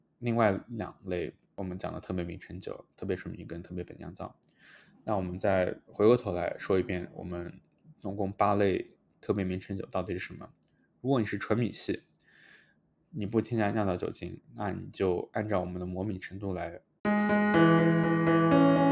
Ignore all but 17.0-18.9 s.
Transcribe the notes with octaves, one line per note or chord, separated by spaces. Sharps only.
G#3
G#3
E3
E3
E3
E3
C#4
C#4